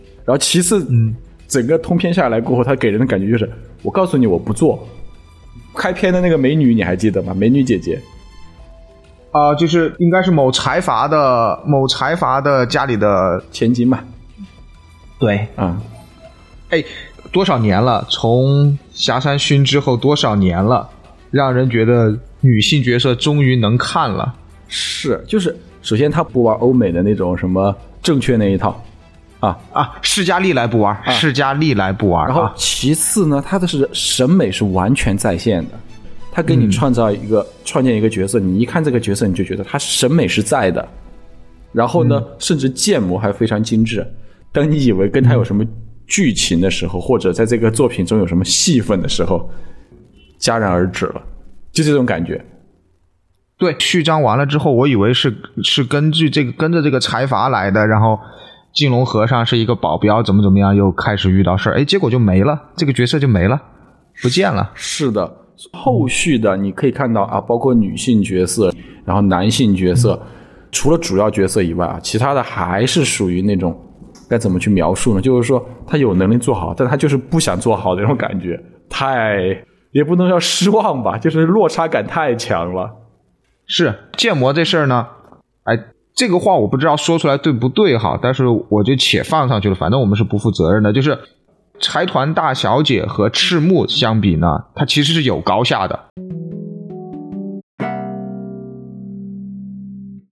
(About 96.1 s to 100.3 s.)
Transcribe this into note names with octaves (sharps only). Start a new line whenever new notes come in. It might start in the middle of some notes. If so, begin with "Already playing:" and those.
F#3
E3
G#3
F#4
D4
G3
C2 C3 G3 A#3 E5 F#5